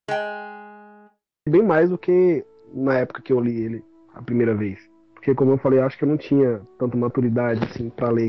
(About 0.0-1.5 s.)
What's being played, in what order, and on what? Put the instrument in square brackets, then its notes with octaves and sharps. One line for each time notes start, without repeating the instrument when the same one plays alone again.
[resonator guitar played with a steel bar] G#3 G5